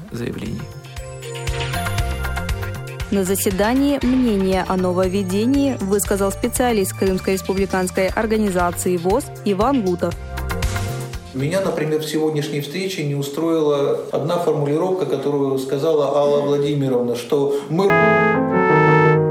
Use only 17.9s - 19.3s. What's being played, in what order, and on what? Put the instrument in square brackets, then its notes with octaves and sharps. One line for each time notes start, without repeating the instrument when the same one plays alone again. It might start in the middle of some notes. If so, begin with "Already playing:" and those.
Already playing: [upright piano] E3 C4 E4 [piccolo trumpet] G#4
[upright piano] A3
A3
C4
[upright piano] F#3 [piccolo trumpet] A4
[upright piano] D#3
D#3
D#3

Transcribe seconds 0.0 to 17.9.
заявлений. На заседании мнение о нововведении высказал специалист Крымской республиканской организации ВОЗ Иван Гутов. Меня, например, в сегодняшней встрече не устроила одна формулировка, которую сказала Алла Владимировна, что мы